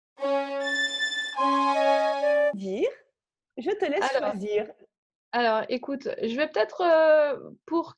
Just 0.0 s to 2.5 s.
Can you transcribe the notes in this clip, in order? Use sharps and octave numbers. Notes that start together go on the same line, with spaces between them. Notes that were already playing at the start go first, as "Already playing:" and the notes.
C#4
A6
C#4 G#5 C6
D#5
D5